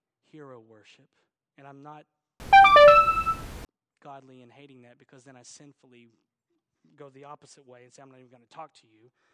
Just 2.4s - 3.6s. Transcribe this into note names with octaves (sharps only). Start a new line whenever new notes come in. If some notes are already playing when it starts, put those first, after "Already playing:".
G5
D6
D5
E6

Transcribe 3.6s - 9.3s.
godly in hating that because then I sinfully go the opposite way and say, I'm not even going to talk to you.